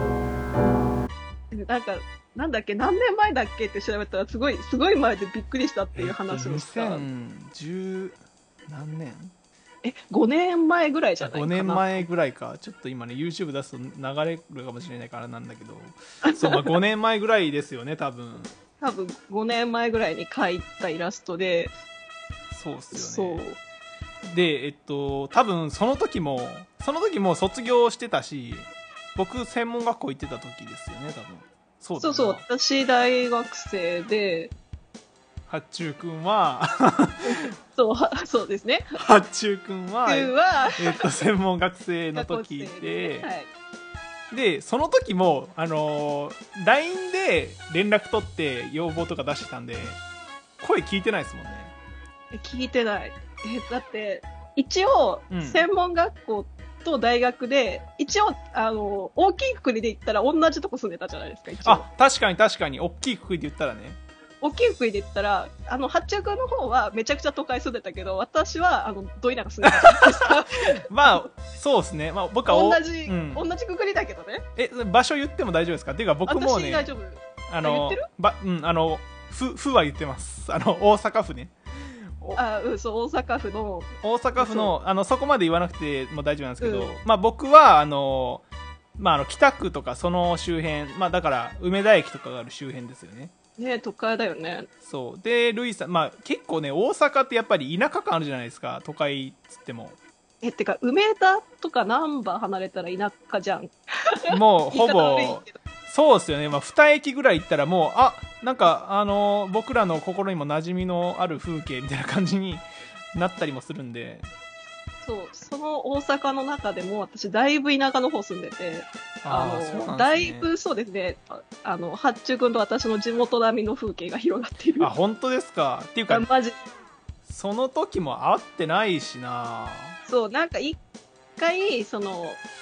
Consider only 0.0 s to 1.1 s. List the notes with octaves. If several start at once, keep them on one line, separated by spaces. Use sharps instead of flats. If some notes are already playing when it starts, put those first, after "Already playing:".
Already playing: C2 B2 G#3 C5
C2 B2 G#3 D5